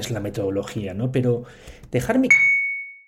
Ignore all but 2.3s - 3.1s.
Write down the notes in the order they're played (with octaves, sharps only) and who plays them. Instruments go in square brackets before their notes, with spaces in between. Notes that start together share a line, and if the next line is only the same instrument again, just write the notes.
[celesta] C#7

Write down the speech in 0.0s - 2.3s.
es la metodología, ¿no? Pero dejarme